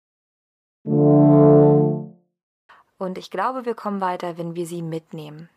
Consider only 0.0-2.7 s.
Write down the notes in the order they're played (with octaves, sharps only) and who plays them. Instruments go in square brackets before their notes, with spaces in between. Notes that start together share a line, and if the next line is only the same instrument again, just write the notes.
[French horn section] D3 F3 A3